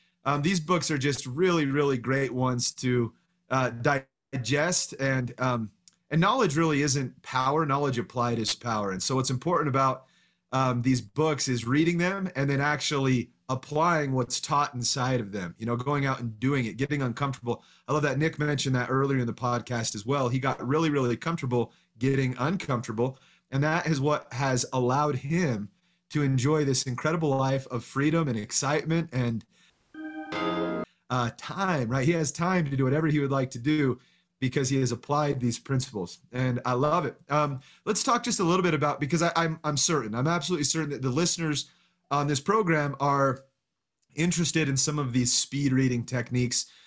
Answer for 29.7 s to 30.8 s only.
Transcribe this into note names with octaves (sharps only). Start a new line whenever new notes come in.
D#4 G5
F2 D#4 E4 G#4 C5 F5
A#3 G4